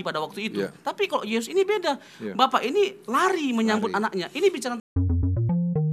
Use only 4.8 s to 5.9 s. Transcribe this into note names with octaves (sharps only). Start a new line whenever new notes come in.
F#2
F2
F#2
A#2
F3
D#3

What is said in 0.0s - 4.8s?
pada waktu itu. Iya. Tapi kalau Yesus ini beda. Iya. Bapak ini lari menyambut Lari. anaknya. Ini bicara